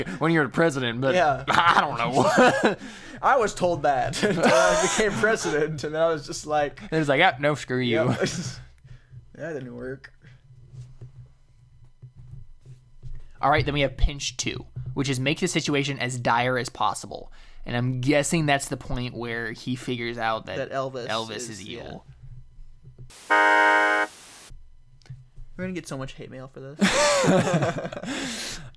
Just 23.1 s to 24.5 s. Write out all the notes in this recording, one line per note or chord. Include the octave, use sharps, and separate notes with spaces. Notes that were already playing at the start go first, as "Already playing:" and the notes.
D#4 G#4 A#4 C5 F#5